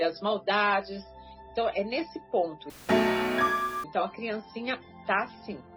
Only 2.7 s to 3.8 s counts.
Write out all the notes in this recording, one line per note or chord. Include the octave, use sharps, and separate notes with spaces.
B1 F#3 A3
D6 G#6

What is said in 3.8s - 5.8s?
Então, a criancinha está assim